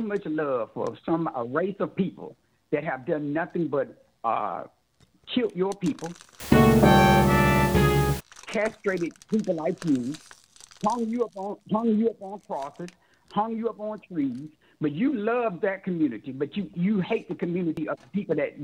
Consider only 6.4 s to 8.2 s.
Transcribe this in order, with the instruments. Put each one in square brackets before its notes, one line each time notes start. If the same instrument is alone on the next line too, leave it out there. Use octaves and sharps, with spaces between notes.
[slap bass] C#2 [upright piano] A#2 D#3 A3 [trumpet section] F#4
[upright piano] D#1 [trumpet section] A4 C#5 G5
[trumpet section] D4 E5 A5
[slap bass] C#2 D3 F#3 [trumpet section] G#4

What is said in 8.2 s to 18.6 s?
castrated people like you, hung you up on hung you up on crosses, hung you up on trees. But you love that community, but you you hate the community of the people that